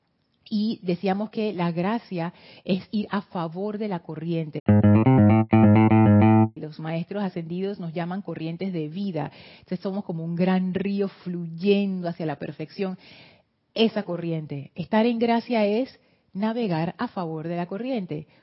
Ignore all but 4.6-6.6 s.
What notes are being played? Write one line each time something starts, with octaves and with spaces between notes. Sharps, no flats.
G#2
G#2
A2
C3
G#2
A2
A2
G#2
A2
A2
G#2
A2